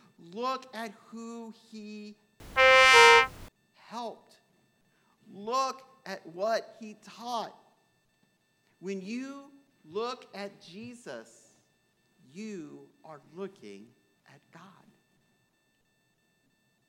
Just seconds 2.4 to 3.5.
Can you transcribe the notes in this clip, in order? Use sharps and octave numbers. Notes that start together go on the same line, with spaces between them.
C4 C5
A#4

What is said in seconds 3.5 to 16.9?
helped. Look at what he taught. When you look at Jesus, you are looking at God.